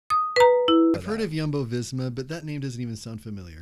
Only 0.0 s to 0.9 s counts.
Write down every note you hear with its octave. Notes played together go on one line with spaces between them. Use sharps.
D#6
B4 A#5
E4